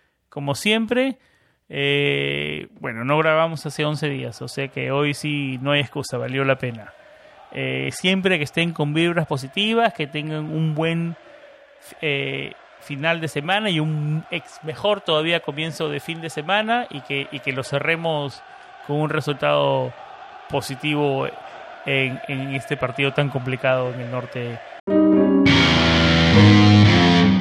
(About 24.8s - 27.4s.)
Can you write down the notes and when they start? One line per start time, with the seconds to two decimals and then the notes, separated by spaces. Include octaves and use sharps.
24.87 G3 D#4
25.12 G3 C#4
25.46 E2 A#4 C#7
26.33 G#2 B3 A#4
26.84 F2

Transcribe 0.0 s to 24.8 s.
como siempre. Eh, bueno, no grabamos hace 11 días, o sea que hoy sí no hay excusa, valió la pena. Eh, siempre que estén con vibras positivas, que tengan un buen eh, final de semana y un ex mejor todavía comienzo de fin de semana y que, y que lo cerremos con un resultado positivo en, en este partido tan complicado en el norte